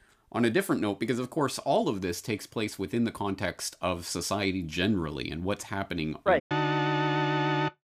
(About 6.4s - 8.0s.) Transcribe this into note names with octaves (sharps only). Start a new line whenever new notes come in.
D3 D#4 F#4 A5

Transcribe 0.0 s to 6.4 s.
on a different note because, of course, all of this takes place within the context of society generally and what's happening right.